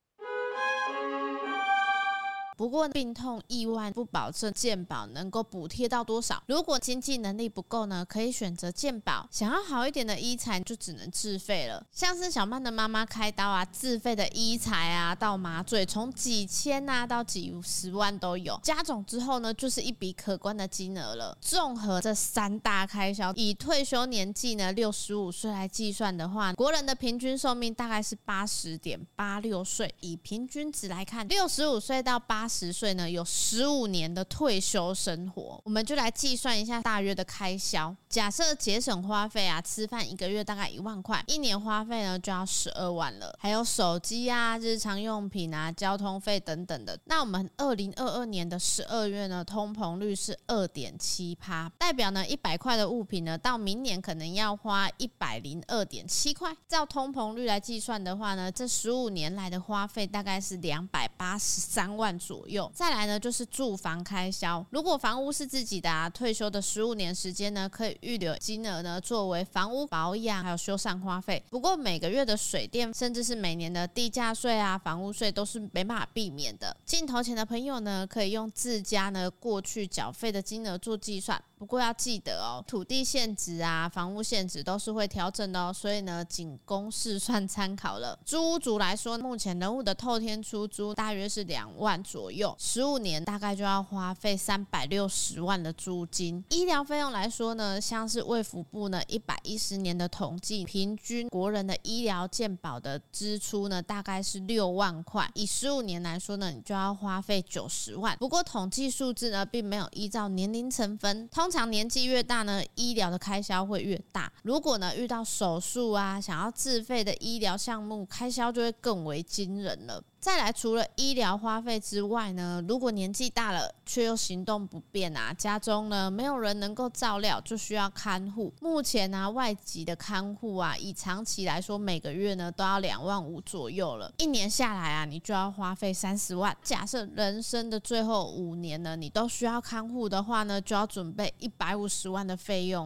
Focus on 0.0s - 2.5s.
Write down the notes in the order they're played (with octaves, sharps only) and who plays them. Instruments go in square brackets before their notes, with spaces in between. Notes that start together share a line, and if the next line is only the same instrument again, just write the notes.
[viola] G#4 B4
C5 G#5
C#4 G#4
G5 D6